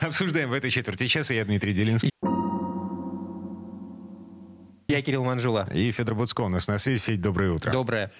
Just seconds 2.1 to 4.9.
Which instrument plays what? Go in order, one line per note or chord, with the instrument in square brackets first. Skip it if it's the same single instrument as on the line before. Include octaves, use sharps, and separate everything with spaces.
[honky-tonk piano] G1 F#2 A2 C4 A#5 D#6